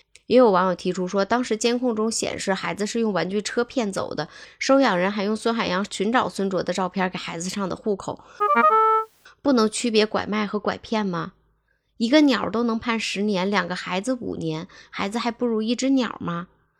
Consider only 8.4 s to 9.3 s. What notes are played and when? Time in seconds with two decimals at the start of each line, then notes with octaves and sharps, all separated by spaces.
8.41 G#4
8.48 D5
8.56 A#3
8.63 D#5
8.70 A4